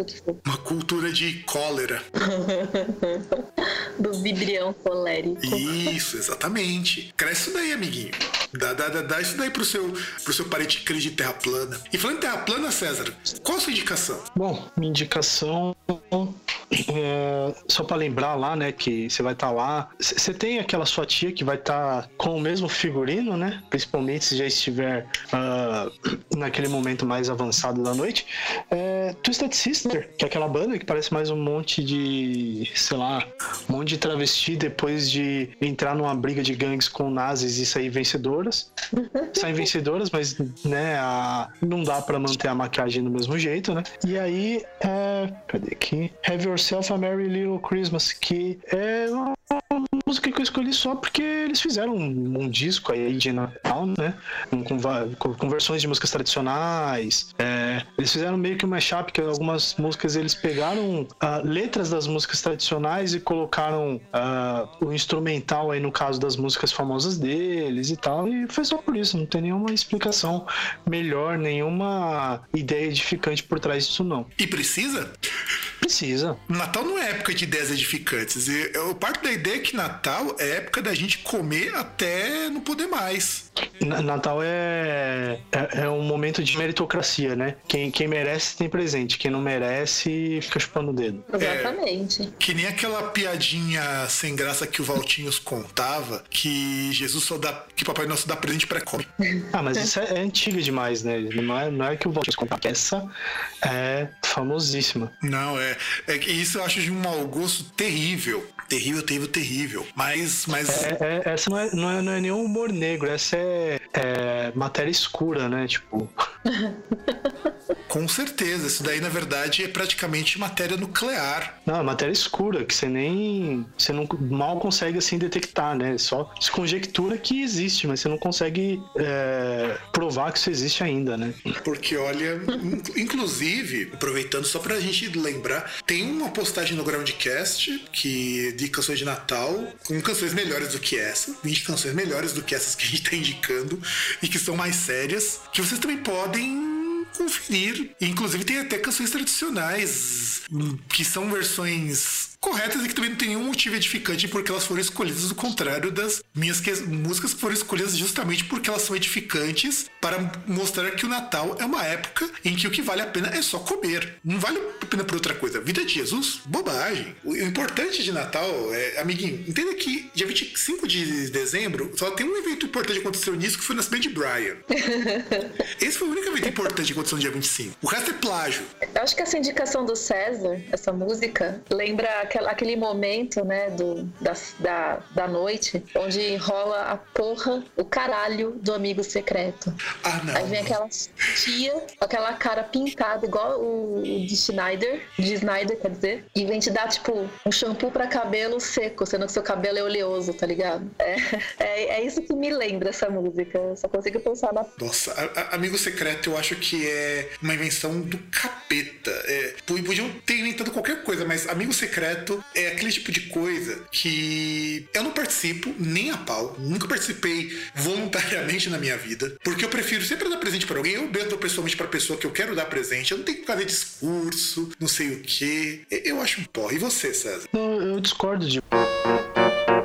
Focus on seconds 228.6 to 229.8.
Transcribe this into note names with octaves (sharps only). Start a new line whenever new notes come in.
A#2 F#3 A#3 C#5
A#2 F#3 A#3
A#2 F#3 A#3 D5
A#2 F#3 A#3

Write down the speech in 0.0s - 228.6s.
do que for. Uma cultura de cólera. Do vibrião colérico. Isso, exatamente. Cresce isso daí, amiguinho. Dá, dá, dá, dá isso daí pro seu, pro seu parente crente de terra plana. E falando em terra plana, César, qual a sua indicação? Bom, minha indicação é, só pra lembrar lá, né, que você vai estar lá. Você tem aquela sua tia que vai estar com o mesmo figurino, né? Principalmente se já estiver ah, naquele momento mais avançado da noite. É, Twisted Sister, que é aquela banda que parece mais um monte de, sei lá, um monte de travesti depois de entrar numa briga de gangues com nazis e sair vencedoras. Saem vencedoras, mas né, a- não dá pra manter a maquiagem do mesmo jeito, né? E aí, é, cadê aqui? Have Yourself a Merry Little Christmas, que é uma uma música que eu escolhi só porque eles fizeram um, um disco aí de Natal, né? Com, com com- versões de músicas tradicionais. É, eles fizeram meio que uma mashup, que algumas músicas eles pegaram ah, letras das músicas tradicionais e colocaram ah, o instrumental aí no caso das músicas famosas deles e tal. E foi só por isso, não tem nenhuma explicação melhor, nenhuma ideia edificante por trás disso, não. E precisa? Precisa. Natal não é época de ideias edificantes. E Eu parto da ideia que Natal é época da gente comer até não poder mais. Na- Natal é, é, é um momento de meritocracia, né? Quem, quem merece tem presente, quem não merece fica chupando o dedo. Exatamente. Que nem aquela piadinha sem graça que o Valtinhos contava, que Jesus só dá. que Papai Nosso dá presente pra comer. Ah, mas isso é, é antiga demais, né? Não é, não é que o Valtinho contar. Essa é famosíssima. Não, é. é que isso eu acho de um mau gosto terrível. Terrível, terrível, terrível. Mas. mas É, é- essa não é, não, é, não é nenhum humor negro, essa é, é matéria escura, né? Tipo. Com certeza, isso daí na verdade é praticamente matéria nuclear. Não, é matéria escura, que você nem. Você não mal consegue assim detectar, né? Só se conjectura que existe, mas você não consegue é, provar que isso existe ainda, né? Porque, olha, in- inclusive, aproveitando só pra gente lembrar, tem uma postagem no Groundcast que de canções de Natal, com canções melhores do que essa, 20 canções melhores do que essas que a gente tá indicando e que são mais sérias, que vocês também podem conferir. Inclusive tem até canções tradicionais, hum, que são versões corretas e que também não tem nenhum motivo edificante porque elas foram escolhidas do contrário das minhas que- músicas que foram escolhidas justamente porque elas são edificantes para mostrar que o Natal é uma época em que o que vale a pena é só comer. Não vale a pena por outra coisa. Vida de Jesus, bobagem. O importante de Natal é, amiguinho, entenda que dia 25 de dezembro só tem um evento importante que aconteceu nisso que foi o nascimento de Brian. Esse foi o único evento importante que aconteceu no dia 25. O resto é plágio. Eu acho que essa indicação do César, essa música, lembra aquela- aquele momento, né, do, da, da, da noite, onde rola a porra, o caralho do amigo secreto. Ah, não. Aí vem aquela tia aquela cara pintada, igual o, o de Schneider, de Snyder, quer dizer, e vem te dar, tipo, um shampoo pra cabelo seco, sendo que seu cabelo é oleoso, tá ligado? É, é, é isso que me lembra essa música. Eu só consigo pensar na Nossa, a- a- Amigo Secreto eu acho que é uma invenção do capeta. É, podiam ter inventado qualquer coisa, mas Amigo Secreto é aquele tipo de coisa que eu não participo nem a pau. Nunca participei voluntariamente na minha vida. Porque eu prefiro sempre dar presente pra alguém. Eu dou pessoalmente pra pessoa que eu quero dar presente. Eu não tenho que fazer discurso, não sei o quê. E- Eu acho um porra. E você, César? Não, eu discordo de